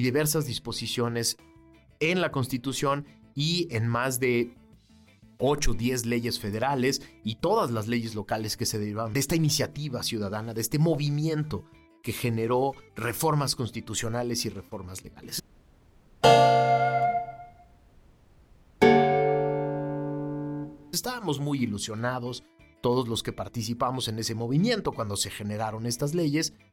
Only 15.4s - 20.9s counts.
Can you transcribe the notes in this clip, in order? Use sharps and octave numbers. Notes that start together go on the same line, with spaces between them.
C3 A#3 D4 F5
D3 A#3 G4 A4 C#5 F#5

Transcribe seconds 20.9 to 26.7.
Estábamos muy ilusionados, todos los que participamos en ese movimiento cuando se generaron estas leyes,